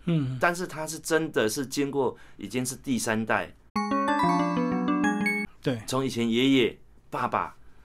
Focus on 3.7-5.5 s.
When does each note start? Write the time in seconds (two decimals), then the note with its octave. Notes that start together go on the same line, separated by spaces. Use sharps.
3.76 G#3 C#6
3.91 C#4
4.08 D4 A5
4.19 B5
4.23 F3
4.29 C#6
4.39 D4
4.57 B3
4.72 F#3
4.88 D4
5.04 G#3 G#6
5.21 G#3
5.26 C#7